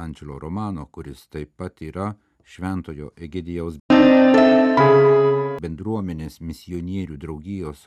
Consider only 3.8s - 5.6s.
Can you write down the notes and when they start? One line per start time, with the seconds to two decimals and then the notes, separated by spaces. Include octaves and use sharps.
3.90 C4 D4 D#4
4.34 A4 E5
4.77 C#3 G#4 B5